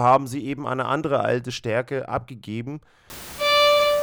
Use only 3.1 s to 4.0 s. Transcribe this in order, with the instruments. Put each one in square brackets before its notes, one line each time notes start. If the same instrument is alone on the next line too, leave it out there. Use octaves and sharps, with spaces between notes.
[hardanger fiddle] D5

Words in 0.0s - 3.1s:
haben sie eben eine andere alte Stärke abgegeben.